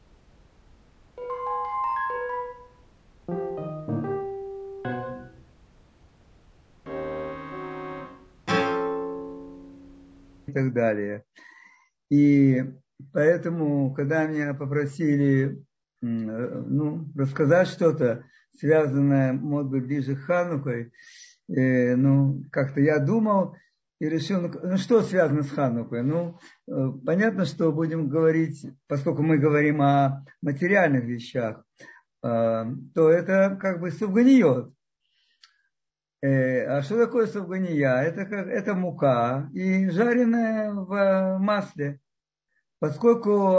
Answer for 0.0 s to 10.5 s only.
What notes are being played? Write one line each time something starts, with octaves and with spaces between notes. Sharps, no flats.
B4
C6
G#5
C6
A#5
G#6
B4
B5
F3 G4
D#3 D#5
A2 D3 A#3 D#4
G4
B2 C5 F#5 F#6 G#6
C2
D#2 D#3 C4 C#4
F#3
F3 C4 C#4 A4